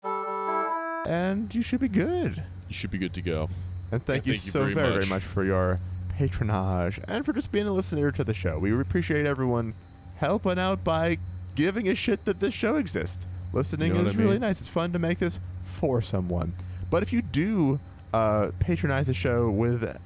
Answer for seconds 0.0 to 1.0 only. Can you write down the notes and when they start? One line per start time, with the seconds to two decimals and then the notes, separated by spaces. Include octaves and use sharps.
0.04 G3 A4
0.26 G3
0.47 E4
0.70 E4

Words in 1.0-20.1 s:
and you should be good. You should be good to go. And thank Yeah, you thank you so very very, much. very much for your patronage and for just being a listener to the show. We appreciate everyone helping out by giving a shit that this show exists. Listening You know is I mean? really nice. It's fun to make this for someone. But if you do uh, patronize the show with